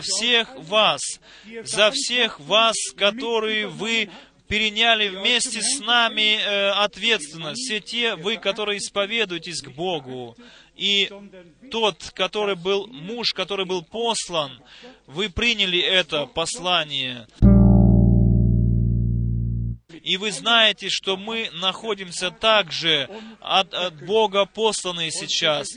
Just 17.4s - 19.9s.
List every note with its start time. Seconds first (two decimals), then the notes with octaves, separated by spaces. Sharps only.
17.42 A#1 G3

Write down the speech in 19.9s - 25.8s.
и вы знаете, что мы находимся также от, от Бога посланные сейчас,